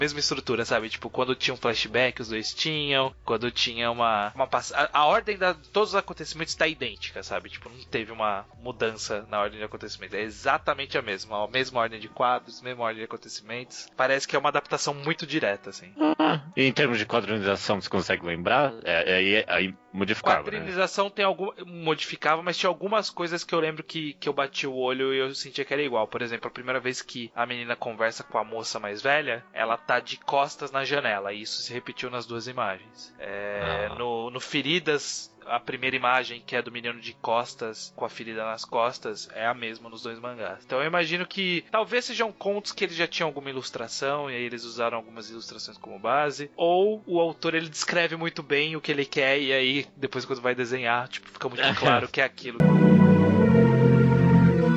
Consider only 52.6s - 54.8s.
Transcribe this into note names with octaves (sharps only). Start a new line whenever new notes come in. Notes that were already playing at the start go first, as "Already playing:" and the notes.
Already playing: G2 D#3 F#3 A3 B4
B4
E2 C3 F3 A3 A#4
E3 A#3 B4